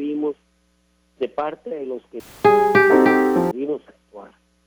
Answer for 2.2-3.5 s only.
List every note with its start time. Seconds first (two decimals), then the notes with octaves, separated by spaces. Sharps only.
2.44 G3 G#4
2.75 G4
2.90 C4 D#4 F#4 A4
3.06 G4
3.36 F3